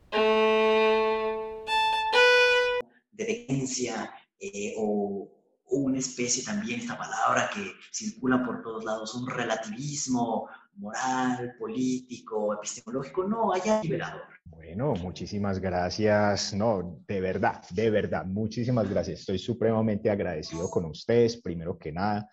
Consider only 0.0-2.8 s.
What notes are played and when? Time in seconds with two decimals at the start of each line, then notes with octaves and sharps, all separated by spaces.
0.12 A3
1.67 A5
2.12 B4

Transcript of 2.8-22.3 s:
de decadencia eh, o, una especie también, esta palabra que circula por todos lados, un relativismo moral, político, epistemológico. No, haya liberador. Bueno, muchísimas gracias. No, de verdad, de verdad, muchísimas gracias. Estoy supremamente agradecido con ustedes, primero que nada.